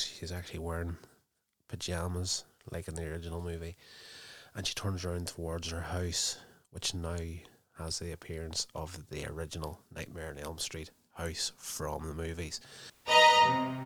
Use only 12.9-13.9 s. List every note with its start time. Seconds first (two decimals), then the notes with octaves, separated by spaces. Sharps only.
13.09 B4 D#5 A#5
13.45 C3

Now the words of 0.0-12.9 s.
She's actually wearing pajamas like in the original movie, and she turns around towards her house, which now has the appearance of the original Nightmare on Elm Street house from the movies.